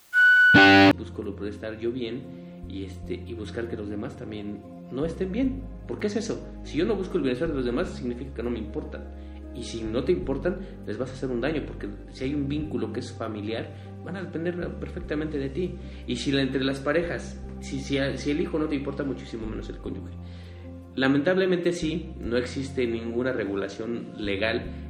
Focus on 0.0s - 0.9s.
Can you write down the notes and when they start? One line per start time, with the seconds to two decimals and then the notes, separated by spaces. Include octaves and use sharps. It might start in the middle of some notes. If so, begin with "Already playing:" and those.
0.14 F#6
0.56 D4 G4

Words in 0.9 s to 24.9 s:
busco lo por estar yo bien y, este, y buscar que los demás también no estén bien. ¿Por qué es eso? Si yo no busco el bienestar de los demás, significa que no me importan. Y si no te importan, les vas a hacer un daño, porque si hay un vínculo que es familiar, van a depender perfectamente de ti. Y si entre las parejas, si, si, si el hijo no te importa, muchísimo menos el cónyuge. Lamentablemente sí, no existe ninguna regulación legal